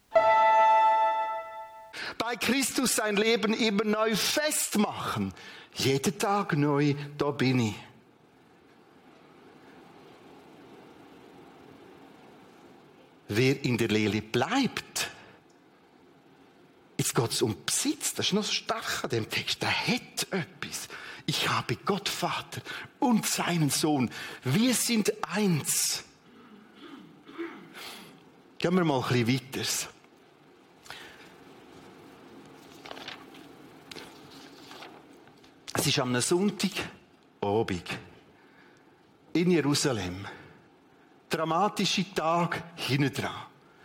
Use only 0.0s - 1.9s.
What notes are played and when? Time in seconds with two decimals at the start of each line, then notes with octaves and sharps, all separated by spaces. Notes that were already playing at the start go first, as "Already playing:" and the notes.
0.15 E5 A5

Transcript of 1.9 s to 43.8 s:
bei Christus sein Leben immer neu festmachen. Jeden Tag neu, da bin ich. Wer in der Lehre bleibt, jetzt geht es um Besitz, das ist noch so stark an dem Text, der hat etwas. Ich habe Gott Vater und seinen Sohn. Wir sind eins. Gehen wir mal ein bisschen weiter. Es ist am Sonntag Abend in Jerusalem. Dramatische Tag hinten dran.